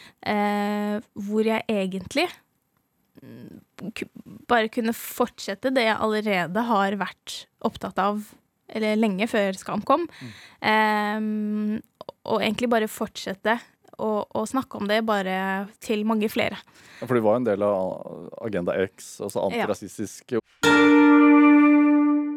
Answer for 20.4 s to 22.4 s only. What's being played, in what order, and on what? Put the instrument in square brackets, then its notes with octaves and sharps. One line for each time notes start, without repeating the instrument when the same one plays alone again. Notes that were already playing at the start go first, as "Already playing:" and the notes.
[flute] D4 [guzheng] A#4 A5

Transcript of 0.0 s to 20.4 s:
eh, hvor jeg egentlig mm, bare kunne fortsette det jeg allerede har vært opptatt av eller lenge før Skam kom. Mm. Um, og egentlig bare fortsette å, å, snakke om det bare til mange flere. Ja, for du var en del av Agenda X, altså antirasistisk ja.